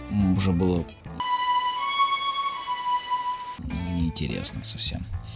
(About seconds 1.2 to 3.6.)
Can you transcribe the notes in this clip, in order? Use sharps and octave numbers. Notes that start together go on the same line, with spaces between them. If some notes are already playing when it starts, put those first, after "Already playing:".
Already playing: B5
C#6
B5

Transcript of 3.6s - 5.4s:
неинтересно совсем.